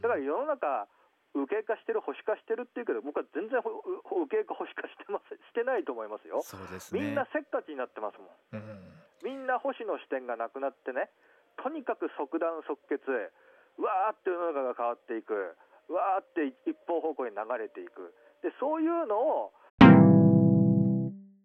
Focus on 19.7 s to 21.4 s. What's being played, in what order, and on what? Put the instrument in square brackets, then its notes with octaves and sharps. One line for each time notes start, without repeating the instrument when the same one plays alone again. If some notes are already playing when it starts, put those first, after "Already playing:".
[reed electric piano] A2 D#3 F#3 [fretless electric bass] C3 E3 [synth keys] G3 [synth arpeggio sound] A#3 C4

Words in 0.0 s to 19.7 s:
だから世の中、右傾化してる、保守化してるっていうけど、僕は全然右傾化、保守化してますしてないと思いますよ、そうですね。みんなせっかちになってますもん、うん。みんな保守の視点がなくなってね、とにかく即断即決、わーって世の中が変わっていく、わーって一方方向に流れていく、でそういうのを